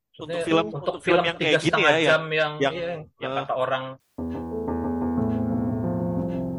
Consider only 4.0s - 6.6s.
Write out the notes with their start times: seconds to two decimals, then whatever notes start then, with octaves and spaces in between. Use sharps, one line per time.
4.18 E2
4.35 E2
4.51 A3
4.68 E2
4.84 E2
5.01 E2
5.17 A2
5.34 C4
5.50 B1
5.68 A2
5.84 F3
6.00 F3
6.17 C2
6.34 C3